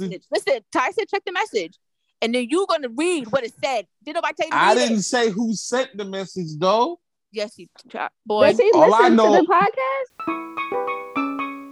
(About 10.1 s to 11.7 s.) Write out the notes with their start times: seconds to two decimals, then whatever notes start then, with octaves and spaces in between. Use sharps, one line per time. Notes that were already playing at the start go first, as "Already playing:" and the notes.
10.20 E6
10.27 E4 C#6 D#6
10.57 C#6 D#6
10.72 G4 B4
10.87 C#6 D#6
11.16 C#4 D6 E6
11.39 C#6 D#6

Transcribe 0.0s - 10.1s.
message. Listen, Ty said, check the message. And then you going to read what it said. Did nobody tell you to I read didn't it? say who sent the message though. Yes, you, Ty, boy. Does he all I listen know- to the